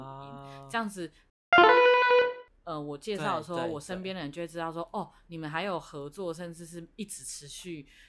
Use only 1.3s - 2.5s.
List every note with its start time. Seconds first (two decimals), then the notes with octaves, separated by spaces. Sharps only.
1.53 F5
1.58 F4
1.63 A4
1.69 B4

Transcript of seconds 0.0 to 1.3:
啊”这样子。